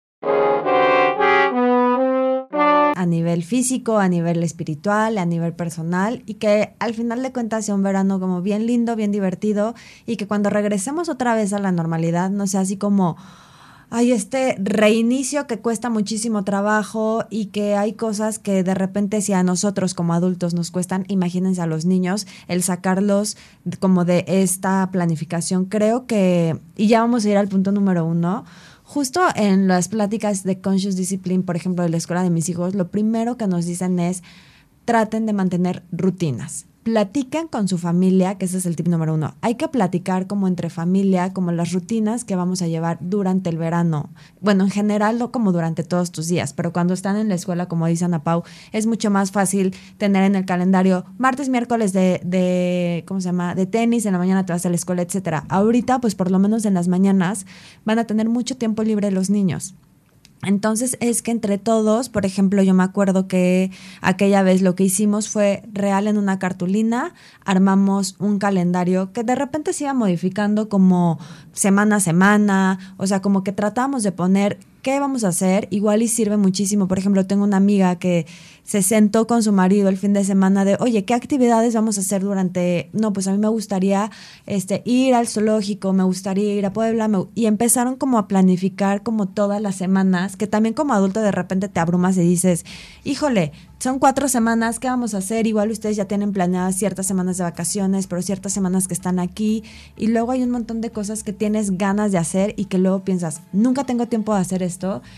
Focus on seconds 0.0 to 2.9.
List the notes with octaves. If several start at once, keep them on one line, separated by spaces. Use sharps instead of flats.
D#2 D#3 F3 C#4 G#4
D3 E3 C#4 F#4 G4 C5
F#3 C#4 G4 G#4
B3
C4
F#3 D4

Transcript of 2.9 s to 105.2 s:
a nivel físico, a nivel espiritual, a nivel personal y que al final de cuentas sea un verano como bien lindo, bien divertido y que cuando regresemos otra vez a la normalidad no sea así como hay este reinicio que cuesta muchísimo trabajo y que hay cosas que de repente si a nosotros como adultos nos cuestan, imagínense a los niños, el sacarlos como de esta planificación. Creo que, y ya vamos a ir al punto número uno, Justo en las pláticas de Conscious Discipline, por ejemplo, de la escuela de mis hijos, lo primero que nos dicen es traten de mantener rutinas platiquen con su familia, que ese es el tip número uno. Hay que platicar como entre familia, como las rutinas que vamos a llevar durante el verano. Bueno, en general no como durante todos tus días, pero cuando están en la escuela, como dice Ana Pau, es mucho más fácil tener en el calendario martes, miércoles de, de, ¿cómo se llama? De tenis, en la mañana te vas a la escuela, etcétera. Ahorita, pues por lo menos en las mañanas, van a tener mucho tiempo libre los niños. Entonces es que entre todos, por ejemplo, yo me acuerdo que aquella vez lo que hicimos fue real en una cartulina, armamos un calendario que de repente se iba modificando como semana a semana, o sea, como que tratamos de poner qué vamos a hacer, igual y sirve muchísimo. Por ejemplo, tengo una amiga que se sentó con su marido el fin de semana de, oye, ¿qué actividades vamos a hacer durante, no, pues a mí me gustaría este, ir al zoológico, me gustaría ir a Puebla, y empezaron como a planificar como todas las semanas, que también como adulto de repente te abrumas y dices, híjole, son cuatro semanas, ¿qué vamos a hacer? Igual ustedes ya tienen planeadas ciertas semanas de vacaciones, pero ciertas semanas que están aquí, y luego hay un montón de cosas que tienes ganas de hacer y que luego piensas, nunca tengo tiempo de hacer esto,